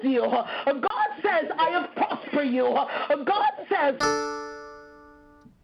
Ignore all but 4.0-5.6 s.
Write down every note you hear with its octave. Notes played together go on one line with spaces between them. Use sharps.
D4 A4